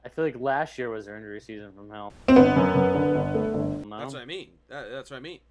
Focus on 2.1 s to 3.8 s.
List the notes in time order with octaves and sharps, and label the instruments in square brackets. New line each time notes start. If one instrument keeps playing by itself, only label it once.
[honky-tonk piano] C4
[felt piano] G1 [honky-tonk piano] B3
[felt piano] F#2
F#2
D3
G1
A3
G1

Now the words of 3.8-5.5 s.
No, that's what I mean. That, that's what I mean.